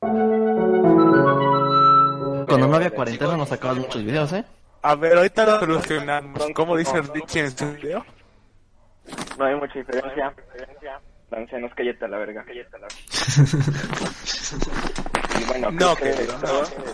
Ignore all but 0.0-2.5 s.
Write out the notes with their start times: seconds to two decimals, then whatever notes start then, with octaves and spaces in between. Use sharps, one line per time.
0.02 A3 F#5
0.16 F#5
0.30 E5
0.44 F#5
0.57 F#3 F#5
0.71 F#5
0.84 E3
0.98 E6
1.11 C#3 F#6
1.25 C#6
1.39 B5
1.53 E6
1.66 E6
2.20 C#3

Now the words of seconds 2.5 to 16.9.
cuando no había cuarentena nos sacabas muchos videos, ¿eh? A ver, ahorita lo solucionamos. ¿Cómo dice Richie en su video? No hay mucha diferencia. Ancianos, cállate a la verga. Cállate a la verga. Y bueno, No, que que, no.